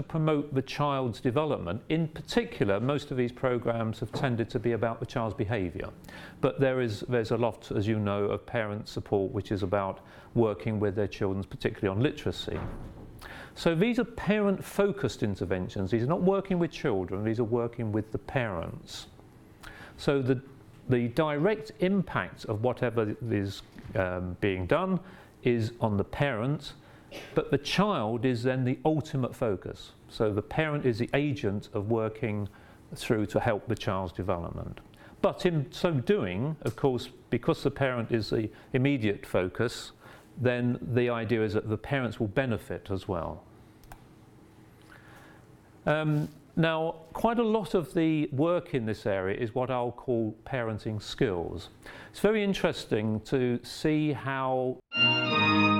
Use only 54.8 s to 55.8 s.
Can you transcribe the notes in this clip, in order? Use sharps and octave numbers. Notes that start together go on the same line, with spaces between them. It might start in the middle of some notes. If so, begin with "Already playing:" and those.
B2 A#3 D#4 F6
G#2 D#3 G#3 D#4 D#6